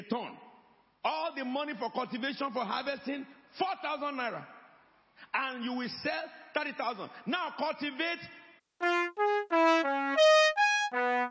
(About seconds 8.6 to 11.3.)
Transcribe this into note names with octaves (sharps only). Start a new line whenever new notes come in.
F4
G#4
E4
C#4
D#5
G#5
B3